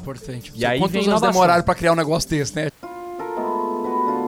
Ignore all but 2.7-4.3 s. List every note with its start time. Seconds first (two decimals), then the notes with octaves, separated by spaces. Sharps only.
2.83 F4
3.18 F4 A4 A#4
3.36 G#3 A3 B3
3.84 F#4 B4
4.07 D3 B3 F4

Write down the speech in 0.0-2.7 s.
Importante. E aí Quantos vem anos demoraram pra criar um negócio desse, né?